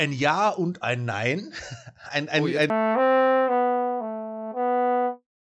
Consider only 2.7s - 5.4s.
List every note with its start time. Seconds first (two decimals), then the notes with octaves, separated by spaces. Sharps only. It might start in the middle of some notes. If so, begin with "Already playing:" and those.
Already playing: A3
2.96 C4
3.49 B3
4.01 A3
4.54 B3